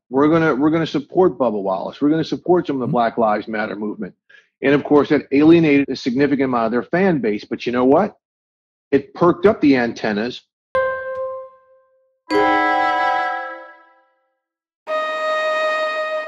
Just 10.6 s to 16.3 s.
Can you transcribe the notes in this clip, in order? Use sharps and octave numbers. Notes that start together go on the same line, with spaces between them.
C5
D#4 E4 G#4 C5 D5 F#5 G5 B5
D#5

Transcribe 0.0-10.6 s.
We're gonna we're gonna support Bubba Wallace. We're gonna support some of the mm-hmm. Black Lives Matter movement. And of course, that alienated a significant amount of their fan base. But you know what? It perked up the antennas